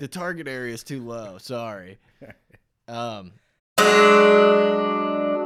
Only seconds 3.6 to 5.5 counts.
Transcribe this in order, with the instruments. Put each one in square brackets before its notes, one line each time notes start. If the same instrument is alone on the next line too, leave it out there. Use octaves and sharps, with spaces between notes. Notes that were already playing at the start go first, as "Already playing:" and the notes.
[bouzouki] F#3 G#3 D4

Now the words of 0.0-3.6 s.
the target area is too low. Sorry. Um,